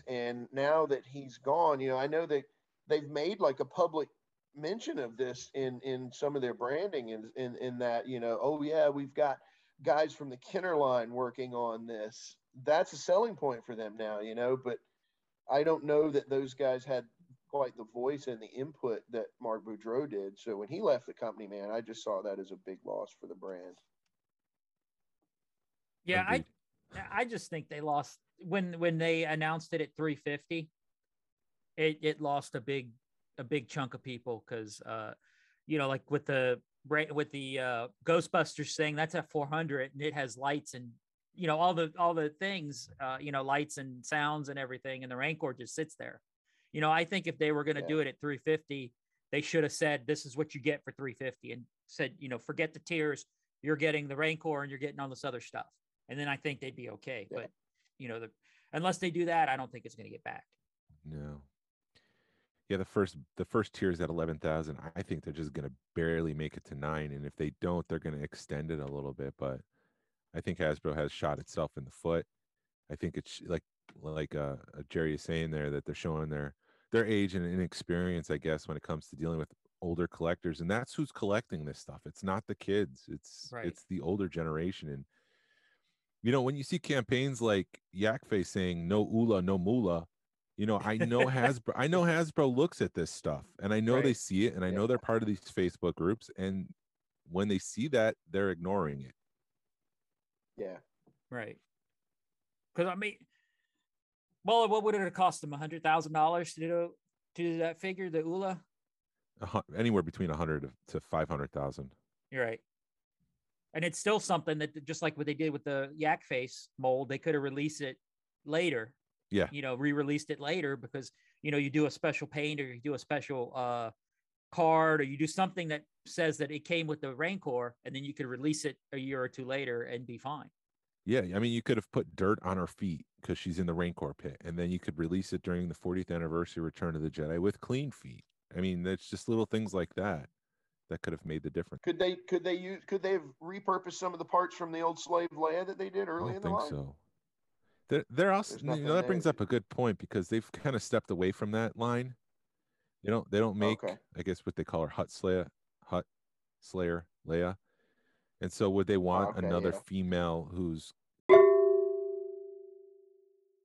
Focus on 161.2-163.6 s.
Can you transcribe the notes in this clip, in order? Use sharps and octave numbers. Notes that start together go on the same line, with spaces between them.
F#4 G4 E5